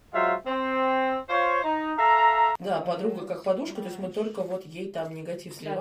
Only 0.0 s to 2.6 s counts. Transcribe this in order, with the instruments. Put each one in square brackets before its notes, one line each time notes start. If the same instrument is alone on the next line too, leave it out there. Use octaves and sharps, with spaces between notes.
[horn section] F#3 G#3 F4 C5 E5 F5
C4
F4 C5 C#5
D#4
A4 E5 F5 A#5